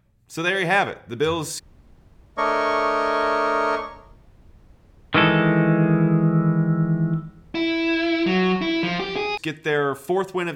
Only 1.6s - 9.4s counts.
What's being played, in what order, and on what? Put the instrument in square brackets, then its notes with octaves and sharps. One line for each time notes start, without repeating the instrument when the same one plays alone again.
[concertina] A3 D4 A#4 C#5 D#5 C#6
[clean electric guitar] D#3 E3 G#3 A4
[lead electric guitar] E4
F#3
E4
F3
G4
G#4